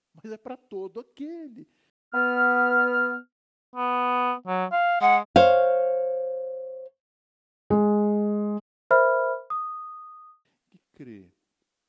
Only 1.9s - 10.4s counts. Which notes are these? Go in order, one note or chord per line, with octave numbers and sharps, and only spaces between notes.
B3 F6
B3
F#3
F5
G#3 F#5
C5 C#5 F5
G#3
A#4 C5 E5 B5 F6
D#6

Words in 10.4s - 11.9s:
que crê.